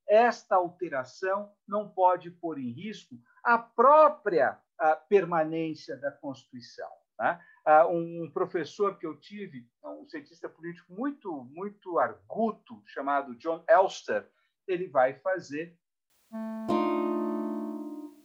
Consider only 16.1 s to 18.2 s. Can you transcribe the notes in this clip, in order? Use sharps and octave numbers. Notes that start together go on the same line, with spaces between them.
A3
D4 D#4 F4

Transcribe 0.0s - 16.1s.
Esta alteração não pode pôr em risco a própria a permanência da Constituição. Né? Um professor que eu tive, um cientista político muito, muito arguto, chamado John Elster, ele vai fazer